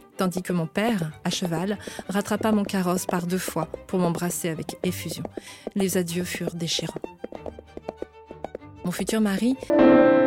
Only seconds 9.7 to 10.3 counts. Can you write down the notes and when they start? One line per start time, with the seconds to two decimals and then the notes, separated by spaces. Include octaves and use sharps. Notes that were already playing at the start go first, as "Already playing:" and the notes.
Already playing: D4 E4
9.79 C4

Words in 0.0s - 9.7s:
tandis que mon père, à cheval, rattrapa mon carrosse par deux fois pour m'embrasser avec effusion. Les adieux furent déchirants. Mon futur mari